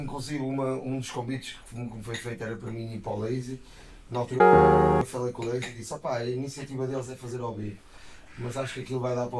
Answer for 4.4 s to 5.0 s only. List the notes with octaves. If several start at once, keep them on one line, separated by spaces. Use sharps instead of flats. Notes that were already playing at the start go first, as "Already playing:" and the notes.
Already playing: F#3 G#4 A#4
D#2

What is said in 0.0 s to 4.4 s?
inclusive uma, um dos convites que me- que me foi feito era para mim e para o Lazy. Na altura